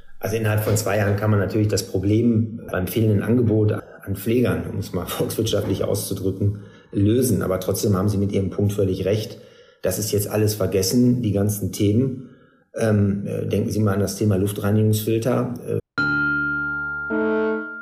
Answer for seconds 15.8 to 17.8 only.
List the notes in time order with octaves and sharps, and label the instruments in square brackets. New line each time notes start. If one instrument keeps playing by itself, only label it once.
[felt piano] D2 [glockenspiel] F6
[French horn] A3 [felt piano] D#4